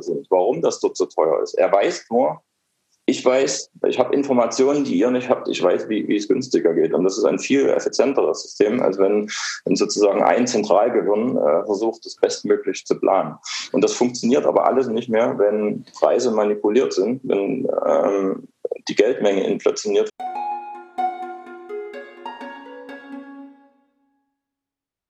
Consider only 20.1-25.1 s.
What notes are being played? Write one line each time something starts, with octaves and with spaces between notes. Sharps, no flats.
F#5
F4
G#5
F4
F4
F4 F#5
F4
F4
G#4
F4 C#5
F4
A#5
C#4 C#5
B4
C#4 C#5
C#4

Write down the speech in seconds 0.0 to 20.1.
sind, warum das dort so teuer ist. Er weiß nur, ich weiß, ich habe Informationen, die ihr nicht habt. Ich weiß, wie, wie es günstiger geht. Und das ist ein viel effizienteres System, als wenn, wenn sozusagen ein Zentralgehirn äh, versucht, das bestmöglich zu planen. Und das funktioniert aber alles nicht mehr, wenn Preise manipuliert sind, wenn ähm, die Geldmenge inflationiert